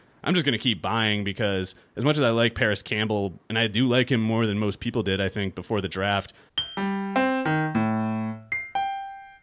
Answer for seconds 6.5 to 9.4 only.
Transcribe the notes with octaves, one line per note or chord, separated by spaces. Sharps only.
G7
G3
C4
D#3
A2
C7
G5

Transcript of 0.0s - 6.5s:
I'm just going to keep buying because as much as I like Parris Campbell, and I do like him more than most people did, I think, before the draft,